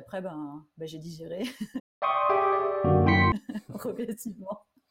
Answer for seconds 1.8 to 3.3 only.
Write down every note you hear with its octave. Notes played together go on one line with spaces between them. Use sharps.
D5 E5 G5 C6 C#6 D#6
G4 G#4 E5 G5 G#5
D5
F#2 D3 A#3 F#4
F#2 E4 G5 C6 B6 C#7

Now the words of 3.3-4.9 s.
progressivement.